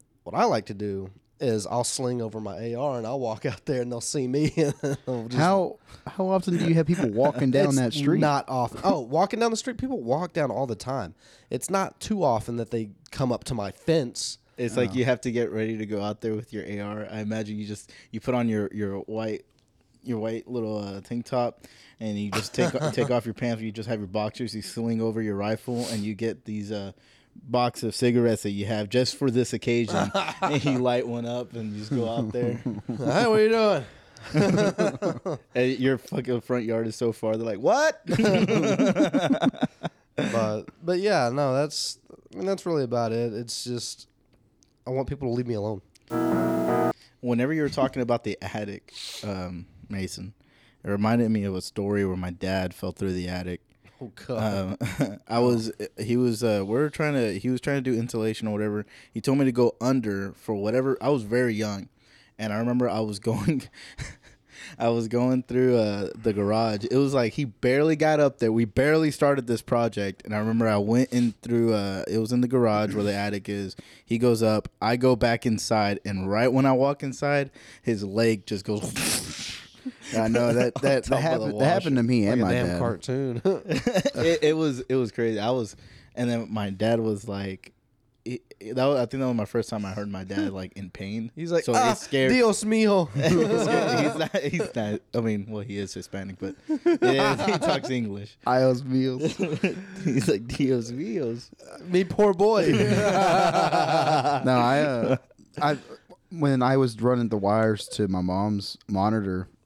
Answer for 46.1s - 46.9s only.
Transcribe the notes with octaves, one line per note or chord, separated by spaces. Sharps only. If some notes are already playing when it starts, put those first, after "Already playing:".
Already playing: B1 B2 A#3 E4
B1
B2 A#3 E4